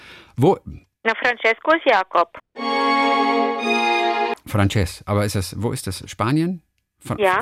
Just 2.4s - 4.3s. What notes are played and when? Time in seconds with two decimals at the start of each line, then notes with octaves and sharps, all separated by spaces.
2.59 A#3 C#4 G#4 C#6
3.61 A#3 F4 G#4 D#6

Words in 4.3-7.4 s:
Frances, aber ist das, wo ist das? Spanien? Fra Ja.